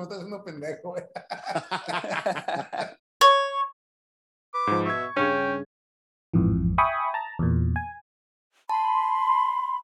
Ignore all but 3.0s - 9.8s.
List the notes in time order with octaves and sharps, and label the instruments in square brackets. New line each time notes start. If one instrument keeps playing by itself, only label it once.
[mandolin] C#5
[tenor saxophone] B4 [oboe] D6
[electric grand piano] G#2 F3
[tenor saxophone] B2 [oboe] E5 [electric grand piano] C#6 G#6
[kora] G2 C#3 [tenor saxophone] C#4 [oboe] G5
[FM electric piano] A1 F2 G#2 E3
E5 G5 G#5 B5 C#6 D#6
A5 A#5
E2 A#2
G#5
[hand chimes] A5 [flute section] B5 C6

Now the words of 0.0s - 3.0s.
Me estoy haciendo pendejo, güey.